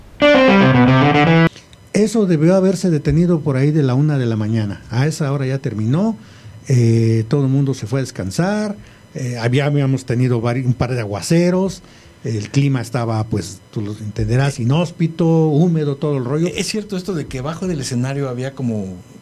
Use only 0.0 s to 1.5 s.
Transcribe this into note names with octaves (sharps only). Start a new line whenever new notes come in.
D4
C4
G3
C3
B2
C3
D3
D3
E3